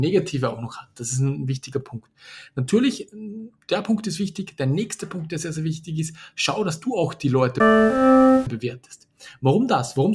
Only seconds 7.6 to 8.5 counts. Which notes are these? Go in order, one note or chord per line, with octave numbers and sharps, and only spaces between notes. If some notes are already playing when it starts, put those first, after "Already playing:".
Already playing: A3 D5
C4